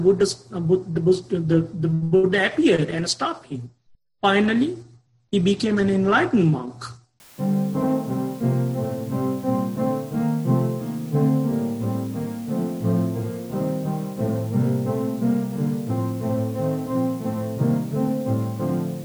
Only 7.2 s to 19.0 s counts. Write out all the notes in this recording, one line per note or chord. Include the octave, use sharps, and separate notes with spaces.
D3 G3 C4
D#3 A3 C4
C3 G3 C4
C3 F3 A#3
A2 A3 C4
C3 G3 C4
A#2 G3 C4
D3 A3 C4
D#3 A#3
C3 F3 A3 C4
D#3 A#3
D3 A3 C4
A2 G3 A#3
A2 G3 C4
D#3 A#3
D3 F3 A3 C4
A2 F3 A3 C4
A2 F3 A#3
C3 D#3 G3 C4
D#3 G3 C4
A2 F3 A3 C4
C3 G3 A#3
A#2 A3 C4
C3 G3 A#3
D3 G3 A#3
A2 F3 C4
A2 A3 C4
D#3 A3 C4
A#2 F3 C4
A2 A3 C4
C3 D#3 G3 A#3
D3 A3 C4
A2 G3 C4
D3 F3 A3 C4